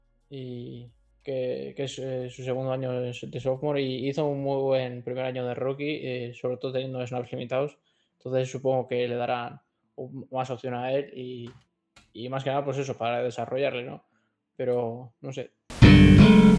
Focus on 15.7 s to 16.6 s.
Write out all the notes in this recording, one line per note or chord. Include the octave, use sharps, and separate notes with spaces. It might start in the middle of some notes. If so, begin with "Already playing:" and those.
B1 G2 A#2 D3
F#1 G#3 A3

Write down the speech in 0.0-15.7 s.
y que, es eh, su segundo año de, sophomore y hizo un muy buen primer año de rookie, eh, sobre todo teniendo snaps limitados. Entonces supongo que le darán más opción a él y, y más que nada pues eso, para desarrollarle, ¿no? Pero no sé,